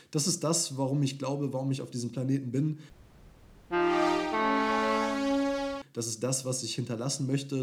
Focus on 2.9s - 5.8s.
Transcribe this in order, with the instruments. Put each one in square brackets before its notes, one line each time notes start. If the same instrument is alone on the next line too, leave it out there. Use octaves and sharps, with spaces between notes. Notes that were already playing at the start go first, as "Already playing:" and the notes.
[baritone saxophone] F3 [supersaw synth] D#4 G4
[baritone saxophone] A3 [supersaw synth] C#4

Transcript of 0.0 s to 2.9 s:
Das ist das, warum ich glaube, warum ich auf diesem Planeten bin.